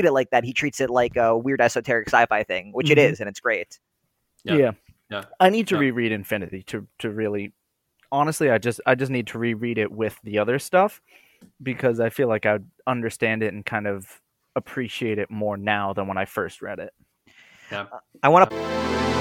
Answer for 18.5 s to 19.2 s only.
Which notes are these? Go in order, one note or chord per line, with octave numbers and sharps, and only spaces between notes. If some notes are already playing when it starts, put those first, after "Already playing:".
Already playing: E2 B2 A3 C4 E4 A4 C5
G4 B4